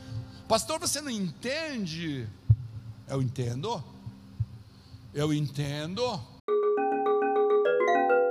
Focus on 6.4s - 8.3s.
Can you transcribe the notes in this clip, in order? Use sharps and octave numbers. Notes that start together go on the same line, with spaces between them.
G#4
G#4
C#4
C#4
G#4
C#4
G#4
G#4
B4 D5
F#4
F5
C#4
B4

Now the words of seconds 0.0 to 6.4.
Pastor, você não entende? Eu entendo. Eu entendo.